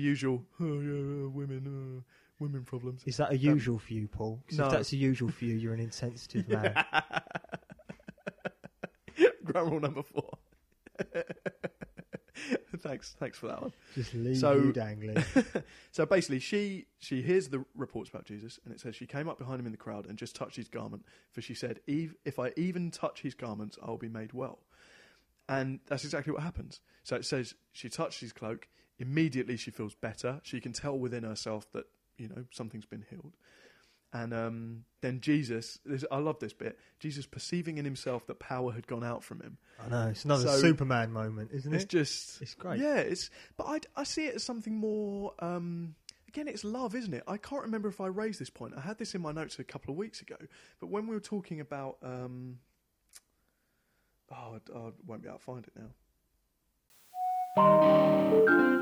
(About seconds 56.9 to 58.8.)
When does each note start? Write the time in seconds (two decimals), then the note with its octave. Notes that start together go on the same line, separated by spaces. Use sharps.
57.14 F#5
57.57 D#3 G3 D#5 A#5 C6
57.82 G3 C#4 D#4
58.32 A4
58.47 D4 F4 F6 G6
58.59 C4